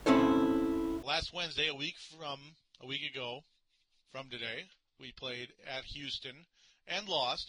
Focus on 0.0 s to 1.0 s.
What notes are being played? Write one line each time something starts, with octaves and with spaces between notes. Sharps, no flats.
C4 C#4 E4 A4 C#5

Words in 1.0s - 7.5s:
last Wednesday, a week from a week ago from today, we played at Houston and lost,